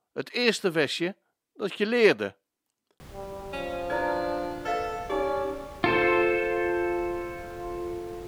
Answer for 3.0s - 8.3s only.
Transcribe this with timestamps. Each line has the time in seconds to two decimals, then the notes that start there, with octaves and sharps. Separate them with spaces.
3.13 G3
3.53 F3 C#4
3.90 D4 E4 B4 D5
4.65 A4 B4 D#5 F5
5.10 C#4 D#4 G4 D5
5.84 F4 A4 C5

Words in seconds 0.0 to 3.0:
het eerste versje dat je leerde.